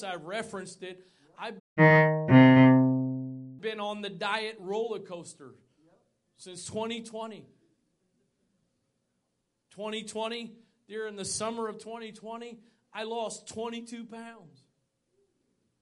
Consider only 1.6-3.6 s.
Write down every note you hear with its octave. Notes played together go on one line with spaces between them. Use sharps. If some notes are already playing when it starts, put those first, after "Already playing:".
D#3
C3